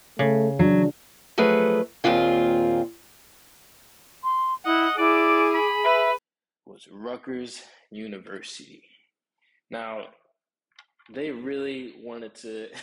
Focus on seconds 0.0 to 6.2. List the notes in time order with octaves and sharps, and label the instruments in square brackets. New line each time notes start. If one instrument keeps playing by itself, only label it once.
[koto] C#3 [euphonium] A3
[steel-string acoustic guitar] F#3 [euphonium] D4
[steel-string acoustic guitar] F3 F#3 A3 G#4 B4
D#2 A#2 C4 F4 G#4
[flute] C6
[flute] E4 [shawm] D#5 [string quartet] F#5
[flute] E4 [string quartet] G#4 [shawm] D5 [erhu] D6
[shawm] B5
[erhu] B4 [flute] E5